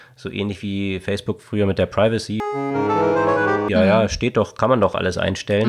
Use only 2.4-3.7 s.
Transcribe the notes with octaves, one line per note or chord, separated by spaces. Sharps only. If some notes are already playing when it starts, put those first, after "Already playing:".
Already playing: G#4
C#3
G#2 A#4
A4
E3
A#4
G#2 C5
C#5
G#2 B4
G4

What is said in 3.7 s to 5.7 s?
Ja, mhm. ja, steht doch, kann man doch alles einstellen.